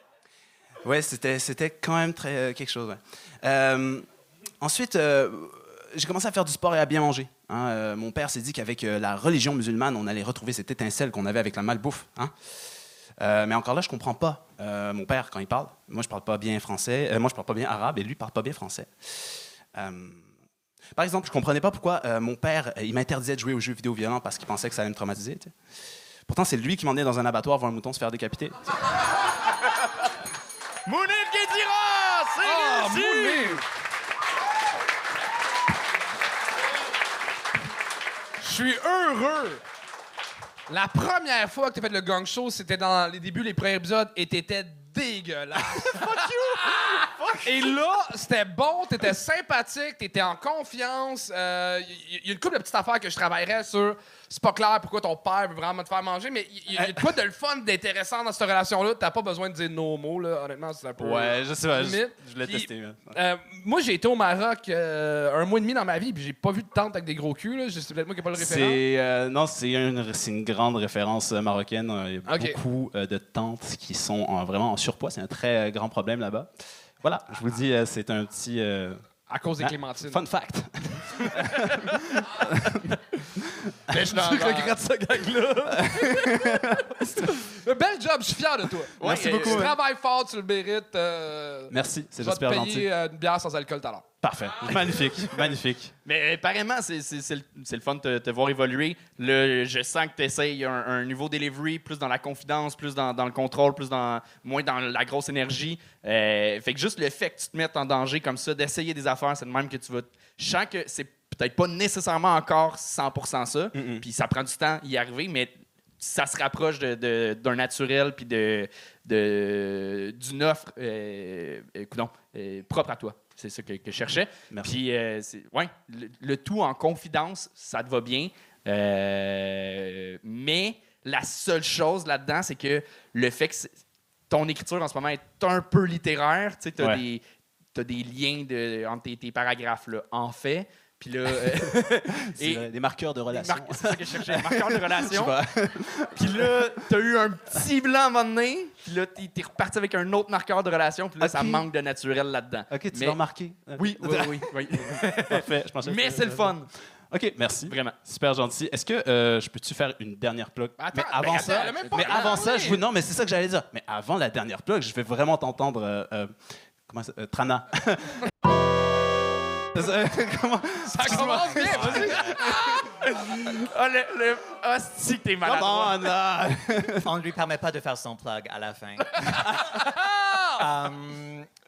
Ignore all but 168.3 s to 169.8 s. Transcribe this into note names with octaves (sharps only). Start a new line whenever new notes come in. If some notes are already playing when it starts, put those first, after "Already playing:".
F2 C3 G4 B4 C#5 D#5 B5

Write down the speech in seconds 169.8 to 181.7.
comment? Ça commence bien, vas-y. Le, le... Si que t'es maladroit. on, ne lui permet pas de faire son plug à la fin. Um,